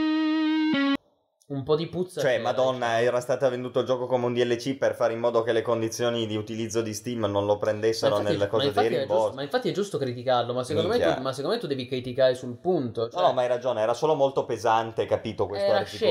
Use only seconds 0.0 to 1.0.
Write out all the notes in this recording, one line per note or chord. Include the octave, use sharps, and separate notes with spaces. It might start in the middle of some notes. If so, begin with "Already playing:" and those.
Already playing: D#4
C#4